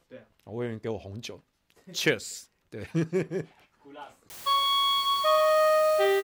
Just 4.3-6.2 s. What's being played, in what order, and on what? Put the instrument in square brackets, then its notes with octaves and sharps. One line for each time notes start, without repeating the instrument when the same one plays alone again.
[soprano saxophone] C#6
[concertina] D#5
[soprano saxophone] G4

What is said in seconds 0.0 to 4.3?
对啊。我以为你给我红酒，Cheers。对。